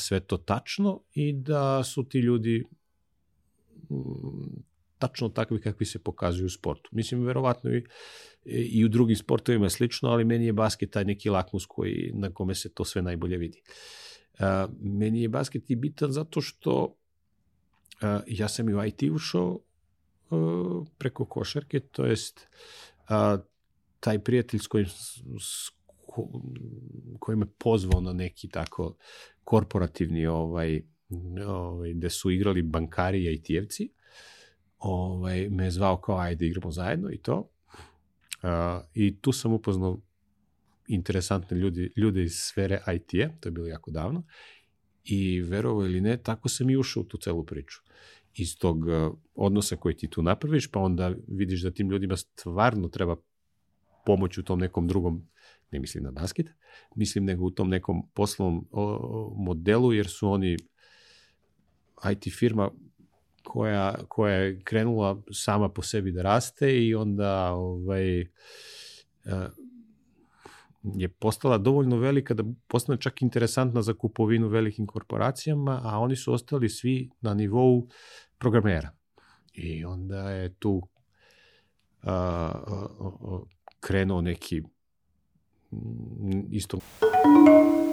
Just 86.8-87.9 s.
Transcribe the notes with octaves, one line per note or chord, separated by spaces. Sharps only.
A4
F#5
D4
E4
D#5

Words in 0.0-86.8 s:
sve to tačno i da su ti ljudi m, mm, tačno takvi kakvi se pokazuju u sportu. Mislim, verovatno i, i u drugim sportovima slično, ali meni je basket taj neki lakmus koji, na kome se to sve najbolje vidi. A, meni je basket i bitan zato što a, ja sam i u IT ušao a, preko košarke, to jest a, taj prijatelj s kojim, s ko, koji me pozvao na neki tako korporativni ovaj, ovaj gde su igrali bankari i IT-evci, ovaj, me je zvao kao ajde igramo zajedno i to. Uh, I tu sam upoznao interesantne ljudi, ljude iz sfere IT-a, to je bilo jako davno, i verovo ili ne, tako sam i ušao u tu celu priču. Iz tog odnosa koji ti tu napraviš, pa onda vidiš da tim ljudima stvarno treba pomoć u tom nekom drugom ne mislim na basket, mislim nego u tom nekom poslovnom modelu, jer su oni IT firma koja, koja je krenula sama po sebi da raste i onda ovaj, e, je postala dovoljno velika da postane čak interesantna za kupovinu velikim korporacijama, a oni su ostali svi na nivou programera. I onda je tu a, a, a, krenuo neki istog